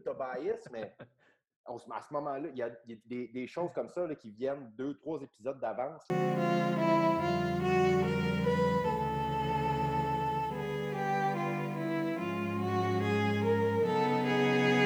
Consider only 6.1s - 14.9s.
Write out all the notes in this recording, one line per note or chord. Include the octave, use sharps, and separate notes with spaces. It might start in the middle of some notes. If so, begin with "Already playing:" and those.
Already playing: D3 F3 G#3 C4 F#4
F4
E4
F2 D3 G3 F4
F#4
A#4
B4
D2 C#3 E3 A4
D3 G3 B3 G#4
G4
F4
E4
G#2 F3 G#3 C#4 F4
F#4
G#4
A#4
C#3 F#3 B3 D#4 A4
G#4